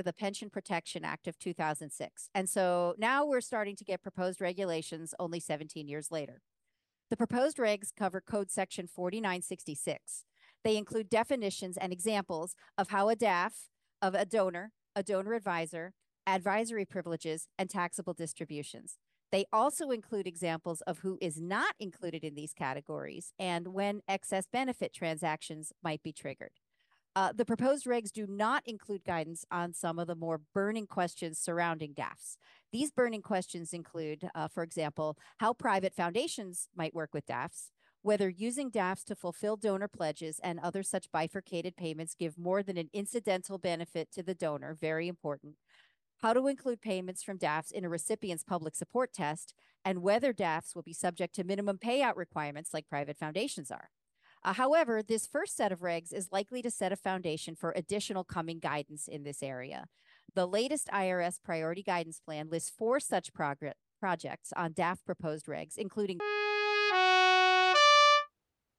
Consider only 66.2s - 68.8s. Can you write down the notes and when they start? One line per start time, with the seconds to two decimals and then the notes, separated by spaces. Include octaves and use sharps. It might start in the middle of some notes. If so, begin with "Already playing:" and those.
Already playing: G#4
66.92 F#4
67.75 D5